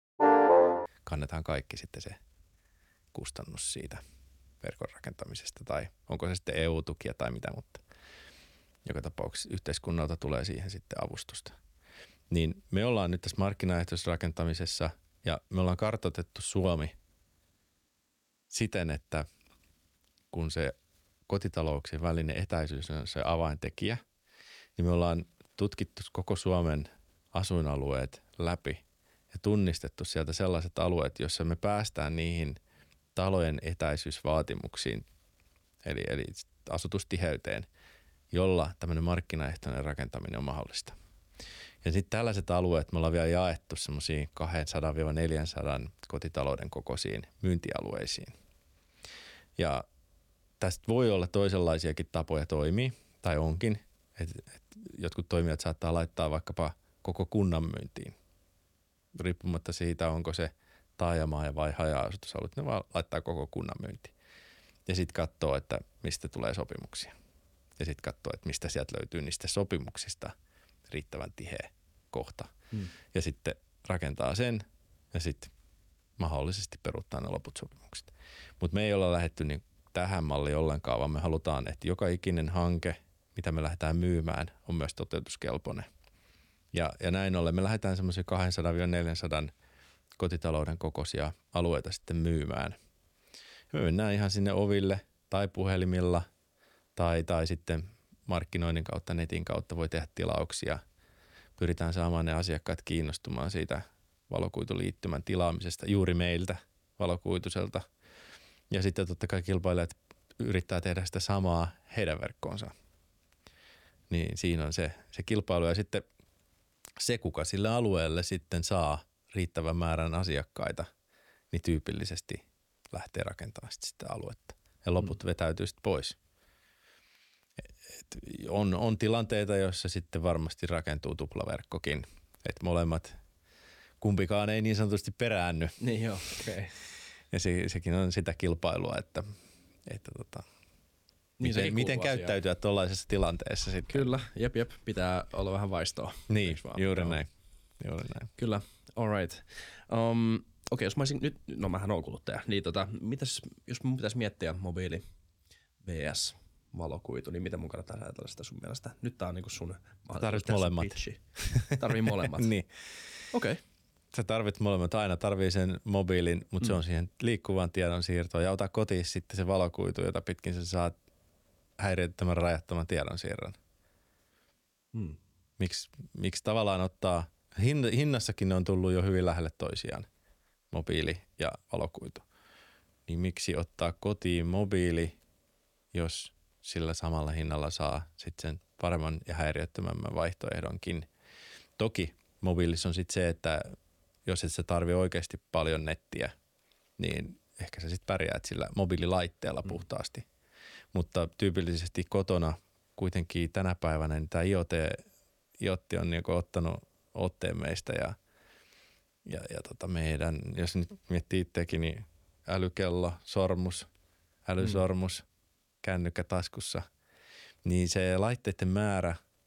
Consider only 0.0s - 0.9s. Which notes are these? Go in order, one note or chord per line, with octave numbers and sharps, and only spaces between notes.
D3 G3 A#3 D4
F2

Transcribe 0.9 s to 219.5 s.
kannetaan kaikki sitten se kustannus siitä verkon rakentamisesta tai onko se sitten EU-tukia tai mitä, mutta joka tapauksessa yhteiskunnalta tulee siihen sitten avustusta. Niin me ollaan nyt tässä markkinaehtoisessa rakentamisessa ja me ollaan kartoitettu Suomi siten, että kun se kotitalouksien välinen etäisyys on se avaintekijä, niin me ollaan tutkittu koko Suomen asuinalueet läpi ja tunnistettu sieltä sellaiset alueet, joissa me päästään niihin talojen etäisyysvaatimuksiin, eli, eli asutustiheyteen, jolla tämmöinen markkinaehtoinen rakentaminen on mahdollista. Ja sitten tällaiset alueet me ollaan vielä jaettu semmoisiin 200-400 kotitalouden kokoisiin myyntialueisiin. Ja tästä voi olla toisenlaisiakin tapoja toimia, tai onkin. Et, et jotkut toimijat saattaa laittaa vaikkapa koko kunnan myyntiin– riippumatta siitä, onko se taajamaa vai haja-asutusalue, ne vaan laittaa koko kunnan myynti. Ja sitten katsoo, että mistä tulee sopimuksia. Ja sitten katsoo, että mistä sieltä löytyy niistä sopimuksista riittävän tiheä kohta. Hmm. Ja sitten rakentaa sen ja sitten mahdollisesti peruuttaa ne loput sopimukset. Mutta me ei olla lähetty niin tähän malliin ollenkaan, vaan me halutaan, että joka ikinen hanke, mitä me lähdetään myymään, on myös toteutuskelpoinen. Ja, ja näin ollen me lähdetään semmoisia 200-400 kotitalouden kokoisia alueita sitten myymään. Me mennään ihan sinne oville tai puhelimilla tai, tai sitten markkinoinnin kautta, netin kautta voi tehdä tilauksia. Pyritään saamaan ne asiakkaat kiinnostumaan siitä valokuituliittymän tilaamisesta juuri meiltä valokuituselta. Ja sitten totta kai kilpailijat yrittää tehdä sitä samaa heidän verkkoonsa. Niin siinä on se, se kilpailu ja sitten se, kuka sille alueelle sitten saa riittävän määrän asiakkaita, niin tyypillisesti lähtee rakentamaan sitä aluetta. Ja loput mm. vetäytyy sitten pois. Et on, on tilanteita, joissa sitten varmasti rakentuu tuplaverkkokin. Että molemmat, kumpikaan ei niin sanotusti peräänny. Niin joo, okei. Okay. Ja se, sekin on sitä kilpailua, että, että tota, niin miten, miten käyttäytyä tuollaisessa tilanteessa sitten. Kyllä, jep jep, pitää olla vähän vaistoa. Niin, juuri näin. Juuri näin. Kyllä, all right. Um, Okei, okay, jos mä olisin nyt, no mähän on kuluttaja, niin tota, mitäs, jos mun pitäisi miettiä mobiili vs valokuitu, niin miten mun kannattaa ajatella sitä sun mielestä? Nyt tää on niinku sun Tarvit molemmat. Pitchi. Tarvii molemmat. niin. Okei. Okay. Sä tarvit molemmat. Aina tarvii sen mobiilin, mutta mm. se on siihen liikkuvan tiedon siirtoon. Ja ota kotiin sitten se valokuitu, jota pitkin sä saat häiriöttömän rajattoman tiedon siirron. Mm. Miksi, miksi tavallaan ottaa, hinnassakin ne on tullut jo hyvin lähelle toisiaan, mobiili ja valokuitu. Niin miksi ottaa kotiin mobiili, jos sillä samalla hinnalla saa sitten sen paremman ja häiriöttömämmän vaihtoehdonkin. Toki mobiilissa on sitten se, että jos et sä tarvi oikeasti paljon nettiä, niin ehkä sä sitten pärjäät sillä mobiililaitteella mm. puhtaasti. Mutta tyypillisesti kotona kuitenkin tänä päivänä niin tämä IoT, IoT on niin ottanut otteen meistä ja, ja, ja tota meidän, jos nyt miettii itsekin, niin älykello, sormus, älysormus, mm. Kännykkä taskussa, niin se laitteiden määrä